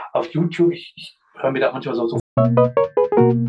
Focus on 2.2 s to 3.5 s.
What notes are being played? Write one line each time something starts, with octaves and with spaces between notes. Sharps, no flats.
B2 A#3 C#5 E5
B4 D#5
A#4 C#5
G#4 B4
G#4
B2 A#3 F#4 A#4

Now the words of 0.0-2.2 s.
auf YouTube, ich, ich höre mir da manchmal so, so mhm.